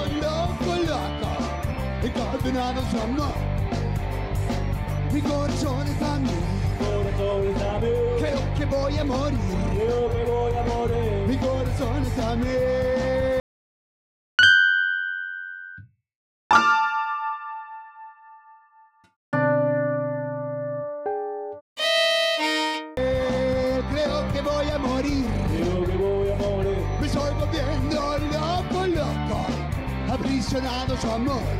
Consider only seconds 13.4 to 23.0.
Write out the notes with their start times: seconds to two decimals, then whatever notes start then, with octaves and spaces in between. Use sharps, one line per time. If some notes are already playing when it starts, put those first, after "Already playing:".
14.39 F#6 G6
16.51 A5 D6 F6
19.33 B2 D3 C4 D4
21.06 G#4 G5
21.77 D#5 E5
22.39 D#4 A#4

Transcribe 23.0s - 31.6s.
Creo que voy a morir. Me estoy volviendo loco, loco. Aprisionado su amor.